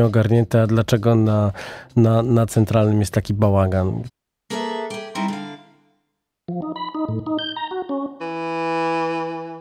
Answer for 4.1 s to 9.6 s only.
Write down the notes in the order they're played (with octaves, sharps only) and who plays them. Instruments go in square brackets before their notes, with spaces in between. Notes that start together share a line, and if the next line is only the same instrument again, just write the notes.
[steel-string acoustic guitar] A#3 G#4 A4 B4 D#5 E5
G4 G#4
G3 C4 D#4 E4
D3 F5
[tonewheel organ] F3
D#4
B5
D#4
A2
D#4
G6
A#5
F#4
C#4
[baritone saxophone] E3